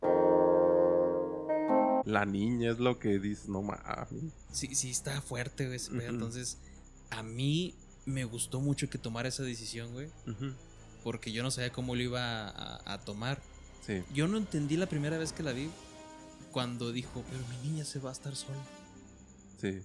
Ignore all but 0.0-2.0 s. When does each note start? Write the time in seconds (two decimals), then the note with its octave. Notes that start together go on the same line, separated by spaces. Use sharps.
0.02 F2 D#3 D#5
1.49 D#4
1.68 A3 C4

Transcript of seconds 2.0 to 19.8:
el, la niña es lo que dices, no mames. Sí, sí está fuerte, güey. Entonces, a mí me gustó mucho que tomara esa decisión, güey. Porque yo no sabía cómo lo iba a, a tomar. Sí. Yo no entendí la primera vez que la vi cuando dijo, pero mi niña se va a estar sola. Sí.